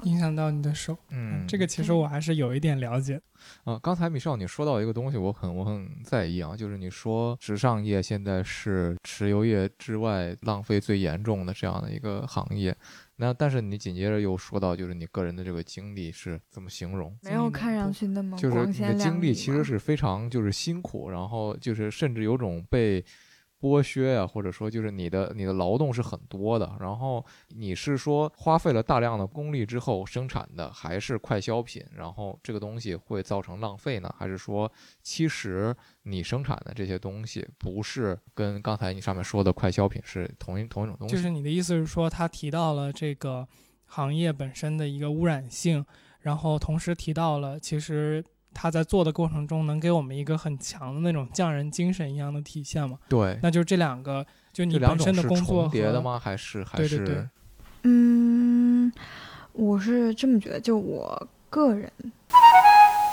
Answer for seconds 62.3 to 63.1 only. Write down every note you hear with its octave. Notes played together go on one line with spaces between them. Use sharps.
B5
A#5
F#5
G#5